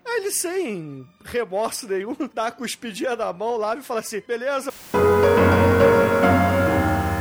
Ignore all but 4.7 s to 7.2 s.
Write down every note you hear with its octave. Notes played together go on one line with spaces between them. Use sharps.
F#1 G#4 B4
A#4 C#5
F#1
A#4 C#5
F#1 A#4 C#5
F#2 C#5 F5
D#2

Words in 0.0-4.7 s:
Aí ele sem remorso nenhum, dá a cuspidinha na mão lá e fala assim: beleza,